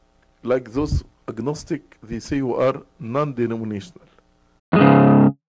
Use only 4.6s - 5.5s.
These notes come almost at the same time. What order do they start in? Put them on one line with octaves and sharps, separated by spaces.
E2 G#3 G#2 C#3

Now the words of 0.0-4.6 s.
like those agnostic, they say you are non denominational.